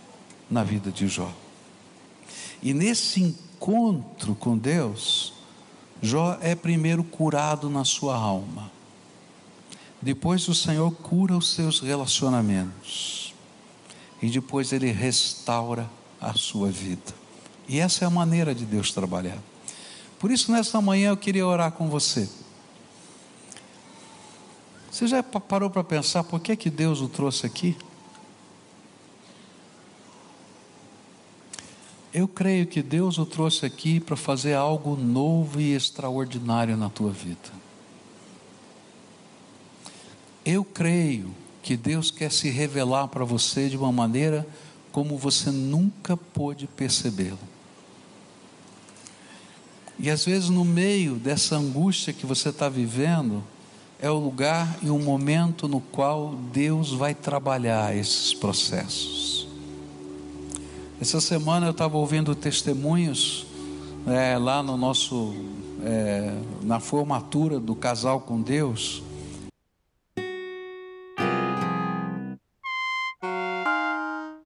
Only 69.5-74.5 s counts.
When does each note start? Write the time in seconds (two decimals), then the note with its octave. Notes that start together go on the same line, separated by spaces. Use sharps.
70.17 F#4
71.18 C2 F#3 B3 F4 G4 G#4 A#4
71.57 F3 G5
72.65 C6
73.23 F#3 F5
73.66 D#4 G#5 C6 F6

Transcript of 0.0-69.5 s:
na vida de Jó. E nesse encontro com Deus, Jó é primeiro curado na sua alma. Depois o Senhor cura os seus relacionamentos. E depois ele restaura a sua vida. E essa é a maneira de Deus trabalhar. Por isso, nessa manhã eu queria orar com você. Você já parou para pensar por que, que Deus o trouxe aqui? Eu creio que Deus o trouxe aqui para fazer algo novo e extraordinário na tua vida. Eu creio que Deus quer se revelar para você de uma maneira como você nunca pôde percebê-lo. E às vezes, no meio dessa angústia que você está vivendo, é o lugar e o momento no qual Deus vai trabalhar esses processos. Essa semana eu estava ouvindo testemunhos é, lá no nosso é, na formatura do casal com Deus